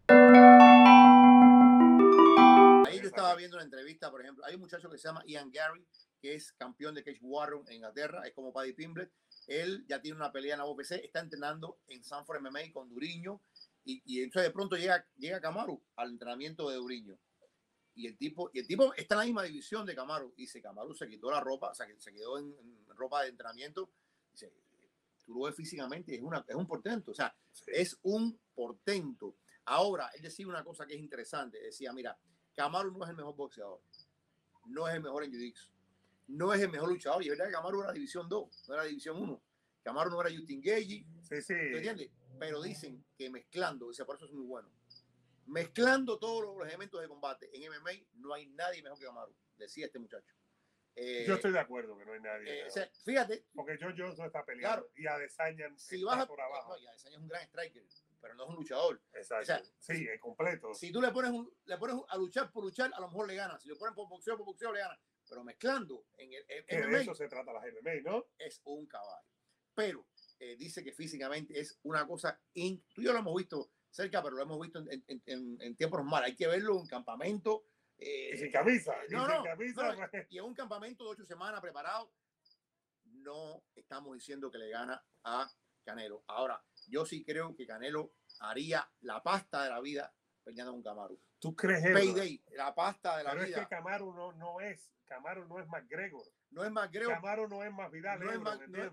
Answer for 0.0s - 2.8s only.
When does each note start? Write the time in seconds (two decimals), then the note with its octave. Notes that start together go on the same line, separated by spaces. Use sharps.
0.09 B3 B4 D5
0.29 B3
0.34 D5 F#5
0.48 B3
0.60 A5 C#6
0.67 B3
0.85 B3 G5 B5
1.04 B3
1.23 B3
1.42 B3
1.61 B3
1.80 E4
1.99 G4
2.12 D6
2.19 E4
2.26 C#6
2.37 B3 G5 B5
2.57 G4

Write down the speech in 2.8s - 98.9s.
Ahí yo estaba pelea. viendo una entrevista, por ejemplo, hay un muchacho que se llama Ian Gary, que es campeón de Cage Warrior en Inglaterra, es como Paddy Pimblett, Él ya tiene una pelea en la UFC, está entrenando en Sanford MMA con Duriño y, y entonces de pronto llega, llega Camaro al entrenamiento de Duriño. Y el, tipo, y el tipo está en la misma división de Camaro. Dice, Camaro se quitó la ropa, o sea, que se quedó en, en ropa de entrenamiento. Dice, tú lo ves físicamente, es, una, es un portento, o sea, es un portento. Ahora, él decía una cosa que es interesante, decía, mira, Camaro no es el mejor boxeador, no es el mejor en jiu-jitsu, no es el mejor luchador, y es verdad que Camaro era división 2, no era división 1. Camaro no era Justin Gagey, Sí, sí. ¿te entiendes? Pero dicen que mezclando, dice, por eso es muy bueno. Mezclando todos los elementos de combate en MMA, no hay nadie mejor que Camaro, decía este muchacho. Eh, Yo estoy de acuerdo que no hay nadie. eh, mejor. o sea, fíjate, porque Joe Johnson está peleando Claro. y Adesanya si está vas a, por abajo. no, y Adesanya es un gran striker, pero no es un luchador. Exacto. o sea, sí, es completo. Si tú le pones, un- le pones a luchar por luchar, a lo mejor le gana. Si le ponen por boxeo por boxeo, le gana. Pero mezclando en el que de MMA eso se trata la MMA, ¿no? es un caballo. Pero eh, dice que físicamente es una cosa. in- tú y yo lo hemos visto cerca, pero lo hemos visto en, en- en- en tiempos normales. Hay que verlo en campamento. eh, Y sin camisa. y no, sin no, camisa. no, pues, y en un campamento de ocho semanas preparado, no estamos diciendo que le gana a Canelo. Ahora, yo sí creo que Canelo haría la pasta de la vida peleando con Camaro. ¿Tú crees eso? Payday, la pasta de la Pero es vida. que Camaro no, no es. Camaro no es McGregor. No es McGregor, Camaro no es más Vidal. no es, Ebro, Mac- ¿me no, es- entiendes?